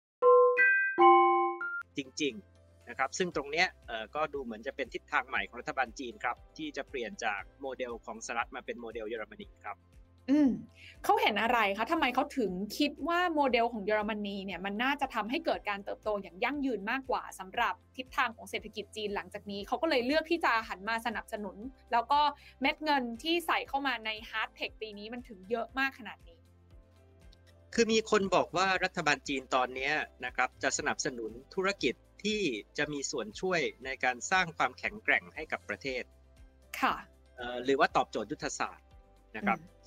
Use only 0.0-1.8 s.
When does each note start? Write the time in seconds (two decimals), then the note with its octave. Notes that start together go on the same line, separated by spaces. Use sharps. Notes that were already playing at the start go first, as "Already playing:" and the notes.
0.22 B4 C6
0.57 G6 B6 D#7
0.98 F4 G5 C6 C#7 F#7
1.61 F6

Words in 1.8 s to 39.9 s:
จริง ๆ นะครับซึ่งตรงนี้ก็ดูเหมือนจะเป็นทิศทางใหม่ของรัฐบาลจีนครับ ที่จะเปลี่ยนจากโมเดลของสหรัฐมาเป็นโมเดลเยอรมนีครับอืมเขาเห็นอะไรคะทำไมเขาถึงคิดว่าโมเดลของเยอรมนีเนี่ยมันน่าจะทำให้เกิดการเติบโตอย่างยั่งยืนมากกว่าสำหรับทิศทางของเศรษฐกิจจีนหลังจากนี้ เขาก็เลยเลือกที่จะหันมาสนับสนุนแล้วก็ เม็ดเงินที่ใส่เข้ามาใน hard tech ปีนี้มันถึงเยอะมากขนาดนี้ คือมีคนบอกว่ารัฐบาลจีนตอนนี้นะครับจะสนับสนุนธุรกิจที่จะมีส่วนช่วยในการสร้างความแข็งแกร่งให้กับประเทศค่ะหรือว่าตอบโจทย์ยุทธศาสตร์นะครับ